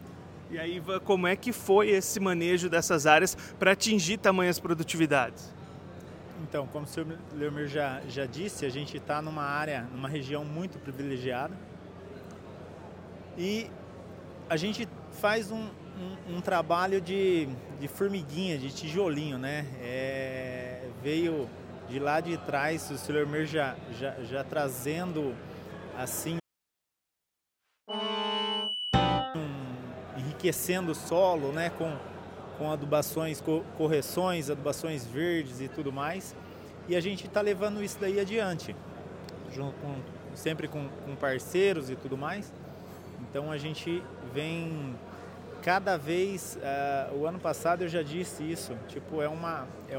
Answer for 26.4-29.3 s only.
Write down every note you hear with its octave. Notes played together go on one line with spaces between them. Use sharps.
G#3 A3 F#7
B1 A#2 F3 B3 C4 D4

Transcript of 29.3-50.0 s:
um enriquecendo o solo, né? Com, com adubações, correções, adubações verdes e tudo mais. E a gente está levando isso daí adiante, junto com, sempre com, com parceiros e tudo mais. Então a gente vem cada vez, uh, o ano passado eu já disse isso, tipo, é uma, é